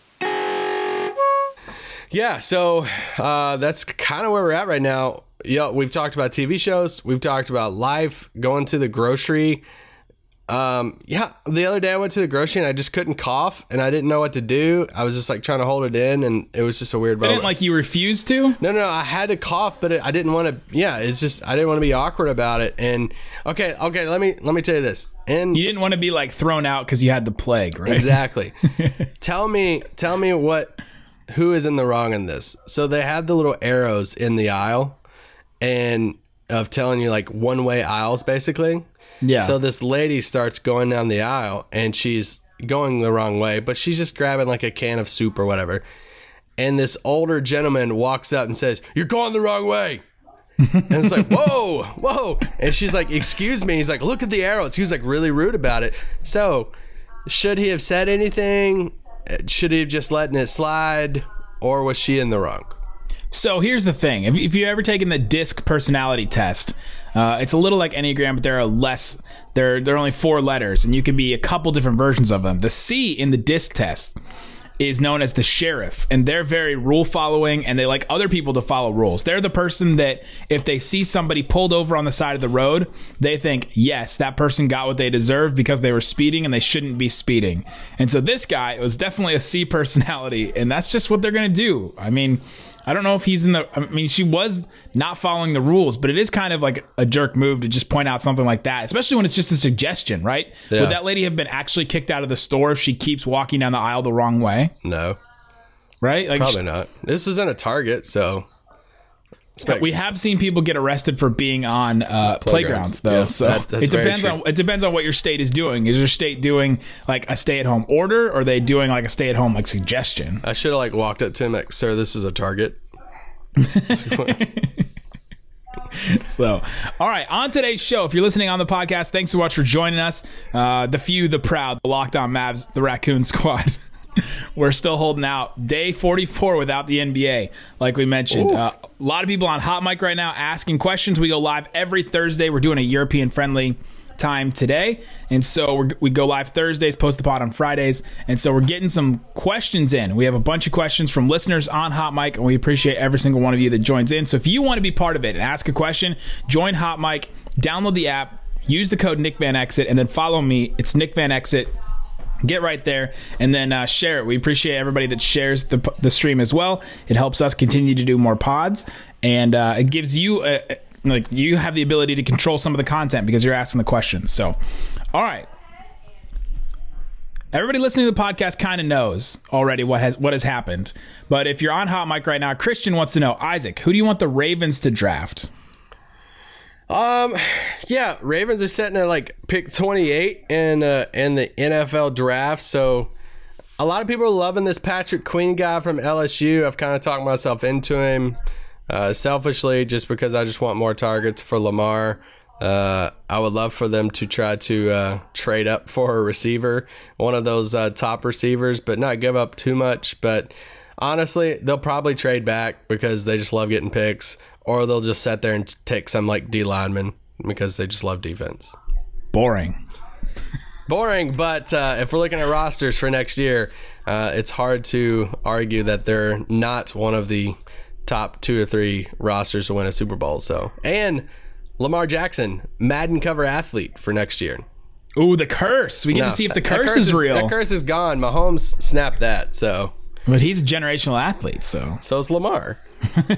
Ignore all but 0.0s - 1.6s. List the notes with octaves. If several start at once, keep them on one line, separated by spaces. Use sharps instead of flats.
F#4 G#4
C#5